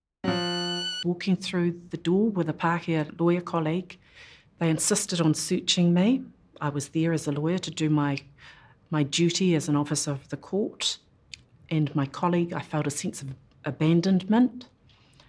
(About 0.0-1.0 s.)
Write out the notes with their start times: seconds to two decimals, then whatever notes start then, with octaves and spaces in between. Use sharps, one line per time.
0.24 F#3
0.27 F3 F#6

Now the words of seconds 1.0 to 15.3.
walking through the door with a Pākehā lawyer colleague. They insisted on searching me. I was there as a lawyer to do my, my duty as an officer of the court. And my colleague, I felt a sense of abandonment.